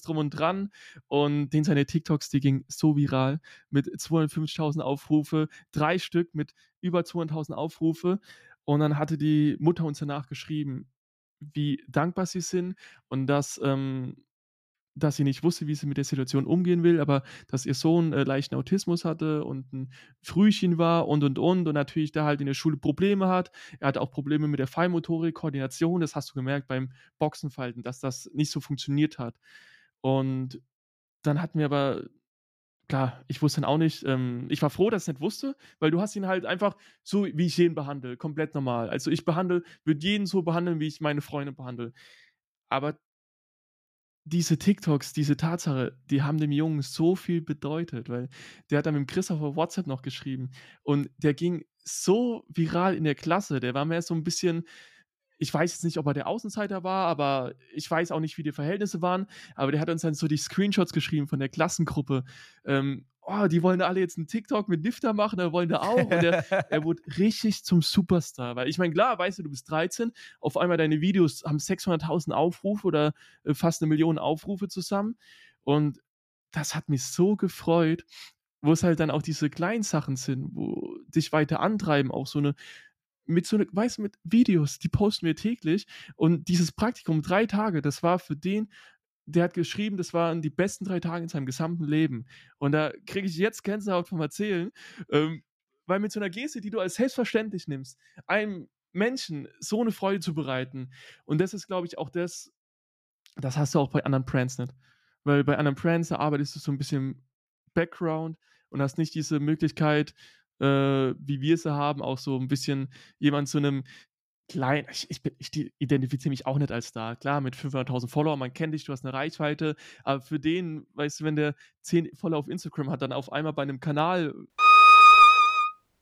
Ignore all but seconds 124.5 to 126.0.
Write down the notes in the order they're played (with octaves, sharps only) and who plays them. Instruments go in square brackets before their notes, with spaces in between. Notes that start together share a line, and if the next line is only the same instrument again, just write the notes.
[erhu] D#6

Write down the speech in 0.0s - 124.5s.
drum und dran. Und den seine TikToks, die ging so viral mit 250.000 Aufrufe, drei Stück mit über 200.000 Aufrufe. Und dann hatte die Mutter uns danach geschrieben, wie dankbar sie sind und dass, ähm, dass sie nicht wusste, wie sie mit der Situation umgehen will, aber dass ihr Sohn äh, leichten Autismus hatte und ein Frühchen war und und und und natürlich da halt in der Schule Probleme hat. Er hatte auch Probleme mit der Feinmotorik, Koordination, das hast du gemerkt beim Boxenfalten, dass das nicht so funktioniert hat. Und dann hatten wir aber klar, ich wusste dann auch nicht, ähm, ich war froh, dass ich nicht wusste, weil du hast ihn halt einfach so, wie ich jeden behandle, komplett normal. Also ich behandle, würde jeden so behandeln, wie ich meine Freunde behandle. Aber diese TikToks, diese Tatsache, die haben dem Jungen so viel bedeutet, weil der hat dann mit Chris auf WhatsApp noch geschrieben und der ging so viral in der Klasse, der war mehr so ein bisschen, ich weiß jetzt nicht, ob er der Außenseiter war, aber ich weiß auch nicht, wie die Verhältnisse waren. Aber der hat uns dann so die Screenshots geschrieben von der Klassengruppe. Ähm, oh, die wollen alle jetzt einen TikTok mit Nifter machen, da wollen da auch. Und der, er wurde richtig zum Superstar. Weil ich meine, klar, weißt du, du bist 13, auf einmal deine Videos haben 600.000 Aufrufe oder äh, fast eine Million Aufrufe zusammen. Und das hat mich so gefreut, wo es halt dann auch diese kleinen Sachen sind, wo dich weiter antreiben, auch so eine mit so, weißt du, mit Videos, die posten wir täglich. Und dieses Praktikum, drei Tage, das war für den, der hat geschrieben, das waren die besten drei Tage in seinem gesamten Leben. Und da kriege ich jetzt Gänsehaut vom Erzählen, ähm, weil mit so einer Geste, die du als selbstverständlich nimmst, einem Menschen so eine Freude zu bereiten. Und das ist, glaube ich, auch das, das hast du auch bei anderen Brands nicht. Weil bei anderen Brands, da arbeitest du so ein bisschen Background und hast nicht diese Möglichkeit, äh, wie wir sie haben, auch so ein bisschen jemand zu einem klein, ich, ich, ich identifiziere mich auch nicht als Star. Klar, mit 500.000 Follower, man kennt dich, du hast eine Reichweite, aber für den, weißt du, wenn der 10 Follower auf Instagram hat, dann auf einmal bei einem Kanal